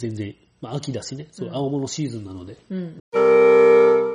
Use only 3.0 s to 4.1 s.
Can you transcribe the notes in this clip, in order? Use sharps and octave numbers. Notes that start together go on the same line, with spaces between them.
C3 G3 A4 A#4